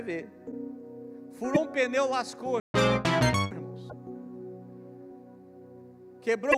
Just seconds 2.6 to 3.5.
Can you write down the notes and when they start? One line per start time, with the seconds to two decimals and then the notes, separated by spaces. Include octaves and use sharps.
2.74 B1 G#3 C4 C5 D6
3.05 C3 E3 F3 E4
3.20 C2 B2 D#4 C7
3.33 G2 C#6